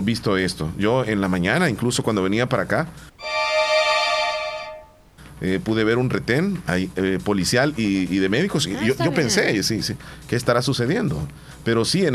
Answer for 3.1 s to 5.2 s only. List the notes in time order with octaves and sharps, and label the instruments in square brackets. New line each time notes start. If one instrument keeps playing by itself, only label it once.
[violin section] D#5 F5 A5 D6